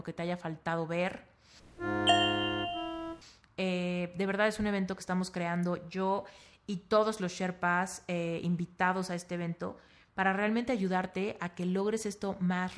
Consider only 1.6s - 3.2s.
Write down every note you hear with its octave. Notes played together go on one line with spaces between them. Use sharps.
G#2 F4
F5 F7 G7
E4